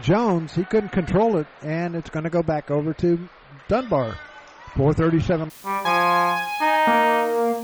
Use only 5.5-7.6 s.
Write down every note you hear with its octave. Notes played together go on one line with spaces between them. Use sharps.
G3
F3 G#5
D#4
A#3